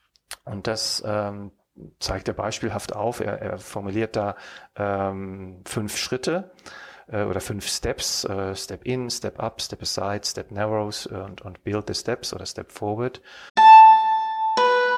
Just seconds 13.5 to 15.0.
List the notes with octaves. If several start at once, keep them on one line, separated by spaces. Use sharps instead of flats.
A5
B4